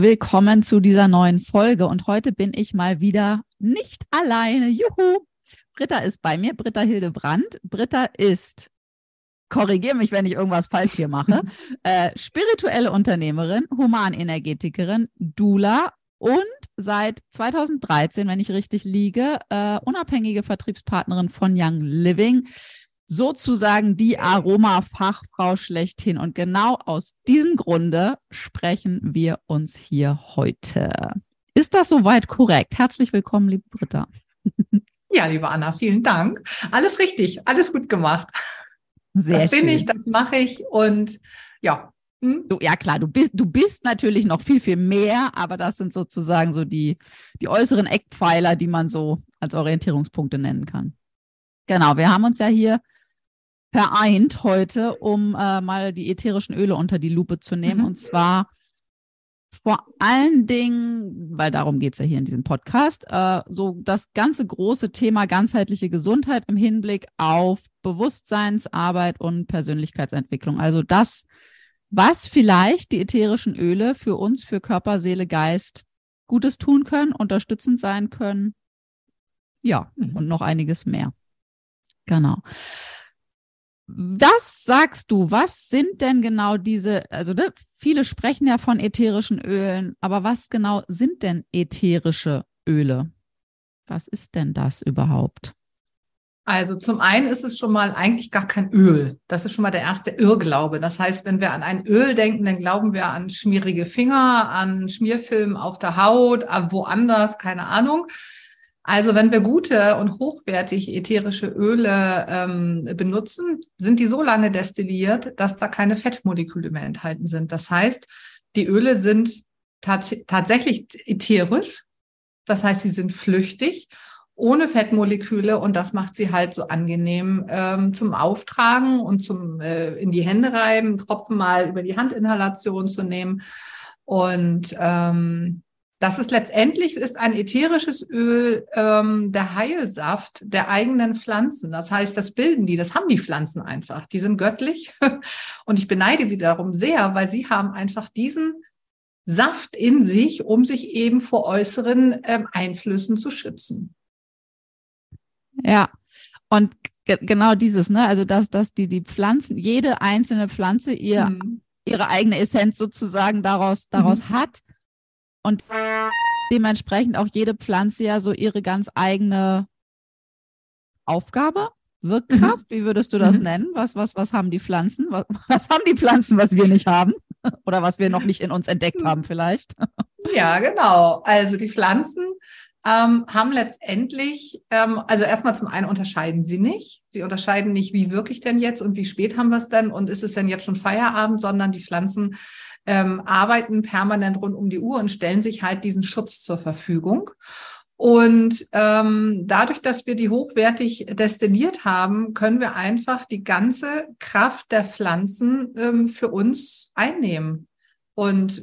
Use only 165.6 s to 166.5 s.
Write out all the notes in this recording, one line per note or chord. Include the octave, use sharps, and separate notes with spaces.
A3
A#5